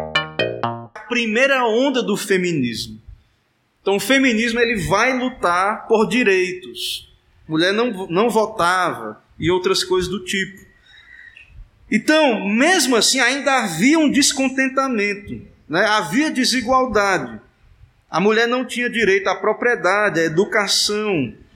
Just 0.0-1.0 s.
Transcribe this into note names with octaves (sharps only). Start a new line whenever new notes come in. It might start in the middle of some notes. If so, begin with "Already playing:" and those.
Already playing: D#2
D#3 D5
A#1 D#5
A#2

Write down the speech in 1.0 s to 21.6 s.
primeira onda do feminismo. Então, o feminismo ele vai lutar por direitos. Mulher não, não votava e outras coisas do tipo. Então, mesmo assim, ainda havia um descontentamento, né? havia desigualdade. A mulher não tinha direito à propriedade, à educação,